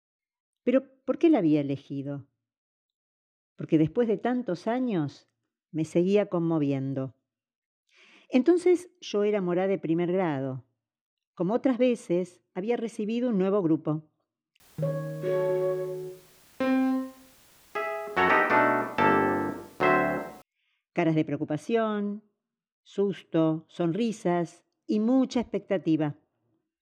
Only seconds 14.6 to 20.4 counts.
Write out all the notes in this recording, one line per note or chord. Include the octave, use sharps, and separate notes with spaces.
D#3 C#5
F#4 A4 C#5
F#4
C4
G#4 E5
F#2 F#4 A4 C#5 F#5 A#5
B3 D#4 G4 A4
B2 A3 D4 D#4
G1 C3 A#3 G4 A4 A5
D2 F#3 C4 C5 E5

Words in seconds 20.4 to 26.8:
Caras de preocupación, susto, sonrisas y mucha expectativa.